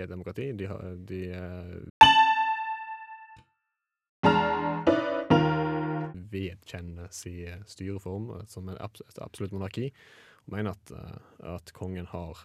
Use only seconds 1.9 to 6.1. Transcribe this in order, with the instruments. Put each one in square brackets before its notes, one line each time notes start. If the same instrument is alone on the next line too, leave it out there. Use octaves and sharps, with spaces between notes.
[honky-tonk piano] A5 F#7
E2 G#3 D4 A5 A#5 F6
C#4 D#4 E4 B4 D5
D#2 D#3 F4 A#4 F7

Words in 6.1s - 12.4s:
vedkjenner sin styreform som en abs et absolutt monarki, og mener at, eh, at kongen har